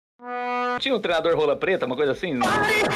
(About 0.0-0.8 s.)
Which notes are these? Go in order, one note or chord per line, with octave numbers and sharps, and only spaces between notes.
B3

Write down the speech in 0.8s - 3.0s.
tinha um treinador Rola Preta, uma coisa assim?